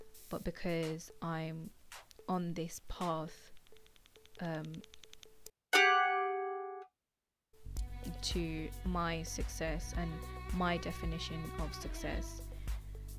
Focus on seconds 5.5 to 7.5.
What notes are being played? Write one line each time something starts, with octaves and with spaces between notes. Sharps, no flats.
G4 G#4 F#5